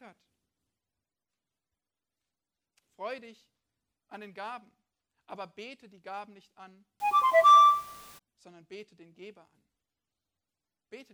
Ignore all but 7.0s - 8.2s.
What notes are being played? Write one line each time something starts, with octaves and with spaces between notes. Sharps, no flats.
G#5
D6
C6
E5
D6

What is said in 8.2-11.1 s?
sondern bete den Geber an. Bete